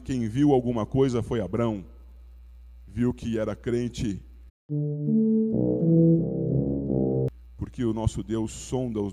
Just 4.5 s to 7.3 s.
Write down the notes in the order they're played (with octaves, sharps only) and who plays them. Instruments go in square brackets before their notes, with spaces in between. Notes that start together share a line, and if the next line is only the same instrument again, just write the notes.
[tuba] D3
A3
B1
E3
C2
C#2
C2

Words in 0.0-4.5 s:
quem viu alguma coisa foi Abraão. Viu que era crente